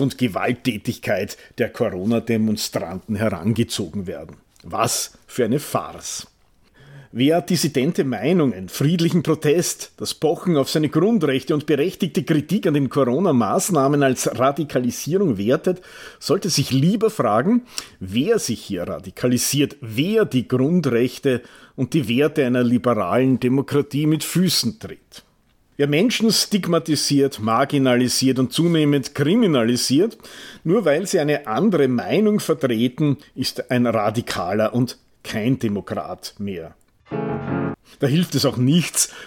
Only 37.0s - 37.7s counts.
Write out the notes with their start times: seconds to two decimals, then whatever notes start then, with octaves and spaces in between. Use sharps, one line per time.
37.11 C#3 E3 A3
37.29 F#1
37.47 F#2 C#3 F3 A3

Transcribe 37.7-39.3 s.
Da hilft es auch nichts,